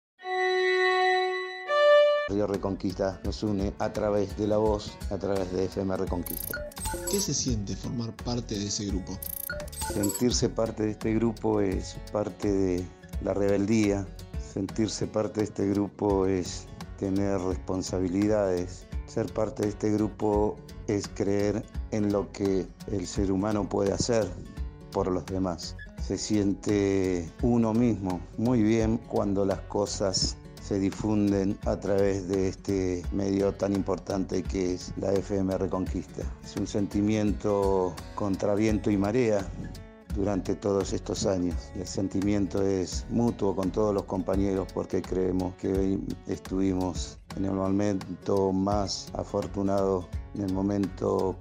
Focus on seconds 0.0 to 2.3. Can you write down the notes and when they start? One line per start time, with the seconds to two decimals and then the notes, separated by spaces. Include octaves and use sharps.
0.24 F#4 B6
1.67 D5